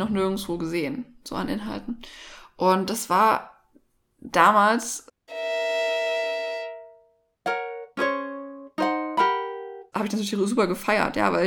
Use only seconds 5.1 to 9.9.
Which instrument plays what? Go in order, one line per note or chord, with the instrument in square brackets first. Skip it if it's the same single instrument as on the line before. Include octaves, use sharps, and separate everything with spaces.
[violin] A#4 E5
[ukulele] A#4 C#5 F#5
C#4 G#4 C5 C#5
D#4 C5 F#5
G4 A#4 F#5 B5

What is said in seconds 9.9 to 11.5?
habe ich natürlich super gefeiert, ja, weil